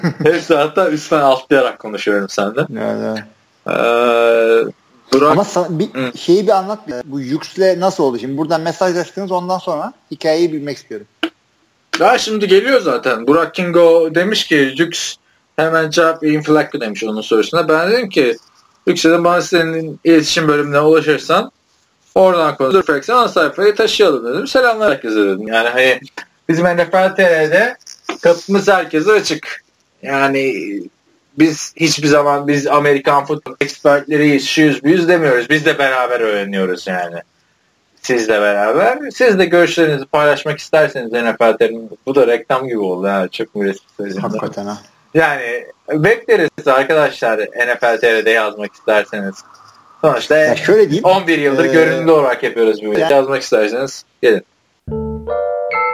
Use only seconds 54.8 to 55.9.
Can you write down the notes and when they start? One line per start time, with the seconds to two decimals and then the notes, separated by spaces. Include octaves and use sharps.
54.88 D2 A4
55.27 A#4 B4 D5 F5
55.71 B4 A5 E6 C7 C#7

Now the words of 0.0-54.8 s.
hepsi hatta üstten altlayarak konuşuyorum senden. Evet, Ee, Burak... Ama sana bir Hı. şeyi bir anlat. Bu Yüks'le nasıl oldu? Şimdi buradan mesajlaştınız ondan sonra hikayeyi bilmek istiyorum. Daha şimdi geliyor zaten. Burak Kingo demiş ki Jux hemen cevap inflaklı demiş onun sorusuna. Ben dedim ki Yükselen bana senin iletişim bölümüne ulaşırsan oradan konuşursak ana sayfayı taşıyalım dedim. Selamlar herkese dedim. Yani hani bizim NFL TR'de kapımız herkese açık. Yani biz hiçbir zaman biz Amerikan futbol ekspertleriyiz, şuyuz, büyüz demiyoruz. Biz de beraber öğreniyoruz yani sizle beraber. Siz de görüşlerinizi paylaşmak isterseniz NFL'lerin bu da reklam gibi oldu ha çok müresit sözümde. Hakikaten ha. Yani bekleriz arkadaşlar NFL TR'de yazmak isterseniz. Sonuçta ya şöyle diyeyim, 11 yıldır e, görünümlü olarak yapıyoruz bu yani, yazmak isterseniz gelin.